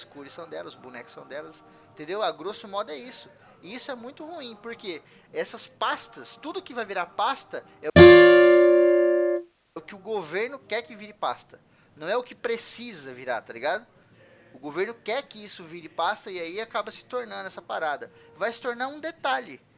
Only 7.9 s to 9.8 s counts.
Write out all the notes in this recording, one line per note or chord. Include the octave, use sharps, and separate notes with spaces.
F4 C#5 D5